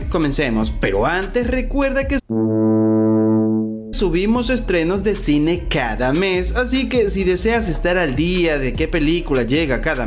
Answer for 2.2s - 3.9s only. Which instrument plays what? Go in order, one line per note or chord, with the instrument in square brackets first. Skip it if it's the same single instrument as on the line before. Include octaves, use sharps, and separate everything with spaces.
[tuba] A2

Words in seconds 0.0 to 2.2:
comencemos, pero antes recuerda que